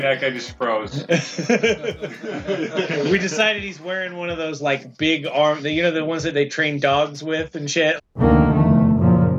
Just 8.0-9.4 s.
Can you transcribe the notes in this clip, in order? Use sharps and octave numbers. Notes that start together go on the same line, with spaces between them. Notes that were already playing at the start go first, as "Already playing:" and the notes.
F1 D2 D3 D#3 A#3
F1 E2 A3
F#1 F#2 A#2 F3